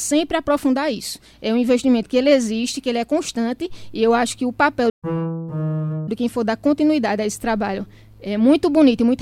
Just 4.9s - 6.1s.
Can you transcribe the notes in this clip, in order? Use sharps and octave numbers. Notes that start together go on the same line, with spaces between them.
E3
D#3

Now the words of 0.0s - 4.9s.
sempre aprofundar isso. É um investimento que ele existe, que ele é constante e eu acho que o papel